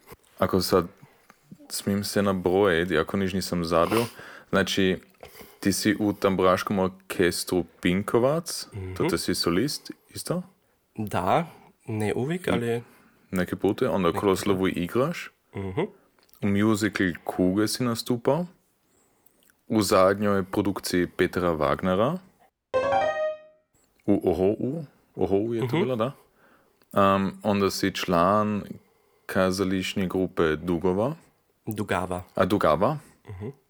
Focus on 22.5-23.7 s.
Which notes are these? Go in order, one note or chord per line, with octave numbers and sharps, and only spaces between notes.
C5
C#5
G5
D#5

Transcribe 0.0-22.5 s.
Ako sad smijem se nabrojiti, ako niš nisam zabil, znači ti si u tamburaškom orkestru Pinkovac, to te si solist isto, Da, ne uvijek, ali neke pute, onda Kroslovu igraš, u musical Kuge si nastupao, u zadnjoj produkciji Petra Wagnera,